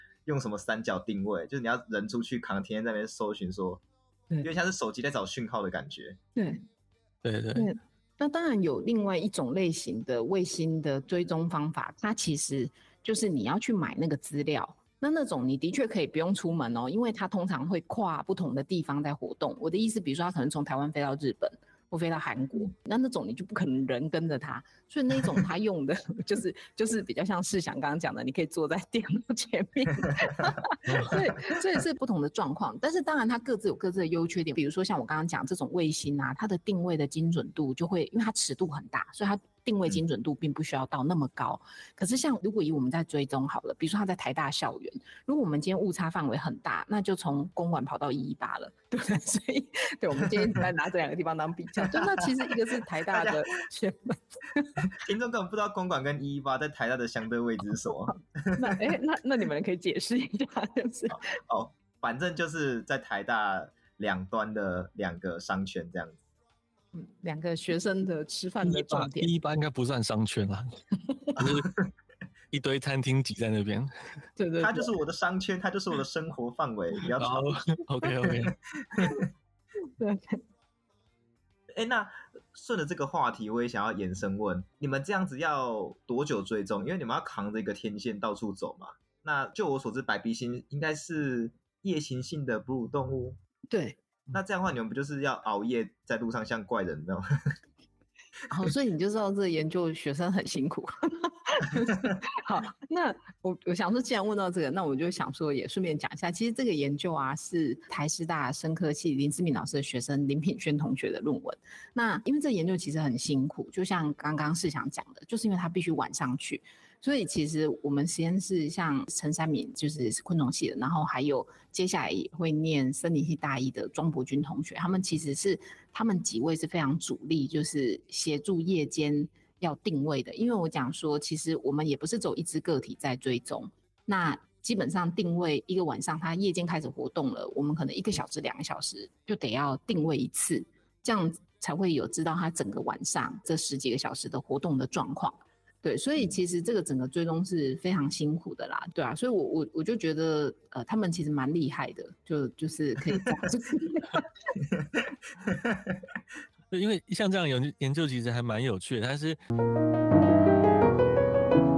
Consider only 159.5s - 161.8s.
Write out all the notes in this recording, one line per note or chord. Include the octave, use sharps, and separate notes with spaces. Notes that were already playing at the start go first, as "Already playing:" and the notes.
Already playing: A#2
A#4
D#4
D#4
G2 E3 D#4
D#4
E4
G4
G#4
E2 B2 A#4
B4
C#5
C#5
E2 C#3 E3 B4